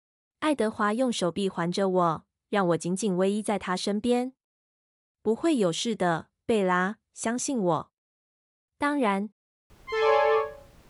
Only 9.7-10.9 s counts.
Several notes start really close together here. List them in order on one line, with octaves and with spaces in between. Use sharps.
C6 A4 G#5 D5 C#5